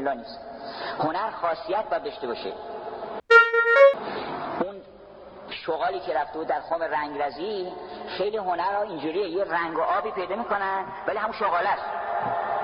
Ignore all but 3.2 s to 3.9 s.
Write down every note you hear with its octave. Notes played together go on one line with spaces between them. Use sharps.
A#4
A#4
A#4
C#5